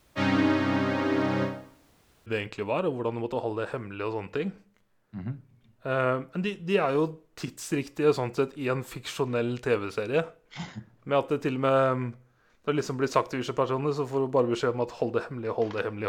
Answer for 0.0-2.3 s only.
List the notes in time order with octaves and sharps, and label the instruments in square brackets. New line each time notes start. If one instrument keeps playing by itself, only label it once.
[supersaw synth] G2 C3 C#4 D#4